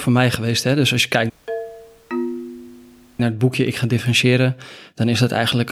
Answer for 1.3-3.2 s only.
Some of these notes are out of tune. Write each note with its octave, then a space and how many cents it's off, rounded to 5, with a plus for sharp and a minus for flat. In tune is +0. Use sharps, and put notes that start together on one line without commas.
A#4 -40 E5 +30
B3 +0 F4 +0